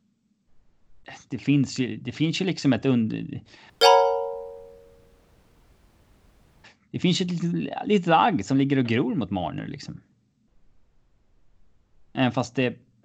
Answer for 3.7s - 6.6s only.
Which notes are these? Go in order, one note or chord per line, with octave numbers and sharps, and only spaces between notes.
A#4 C#5 F#5 G#5 A#5 B5